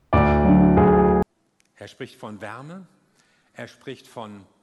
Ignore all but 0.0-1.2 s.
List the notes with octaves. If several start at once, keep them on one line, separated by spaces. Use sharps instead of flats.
D2 D5
D3 F#3
D2 G#4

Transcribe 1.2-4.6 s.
Er spricht von Wärme, er spricht von